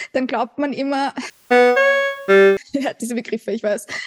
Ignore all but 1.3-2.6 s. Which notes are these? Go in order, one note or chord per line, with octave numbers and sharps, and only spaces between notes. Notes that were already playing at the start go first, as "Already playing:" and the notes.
B3
C#5
G3